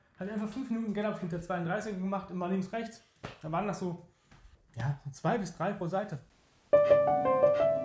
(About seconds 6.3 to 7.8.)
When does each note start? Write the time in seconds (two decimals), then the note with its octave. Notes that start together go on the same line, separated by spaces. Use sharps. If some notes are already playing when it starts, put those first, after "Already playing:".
6.73 D5
6.90 D5
7.07 F#5
7.25 C5
7.43 D5
7.60 E5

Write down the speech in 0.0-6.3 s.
habe ich einfach 5 Minuten Get-Up hinter 32 gemacht, immer links, rechts. Da waren das so, ja, so zwei bis drei pro Seite.